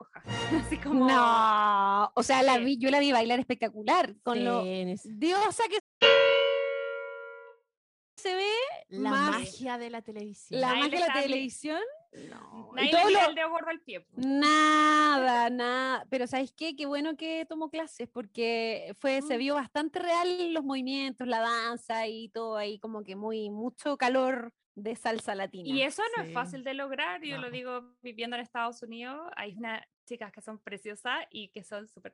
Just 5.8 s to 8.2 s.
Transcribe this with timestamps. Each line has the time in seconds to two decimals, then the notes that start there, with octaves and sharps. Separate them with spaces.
6.02 A#4 B4 C#5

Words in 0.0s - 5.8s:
coja. Así como... No, o sea, la vi, yo la vi bailar espectacular, con lo Sí, diosa que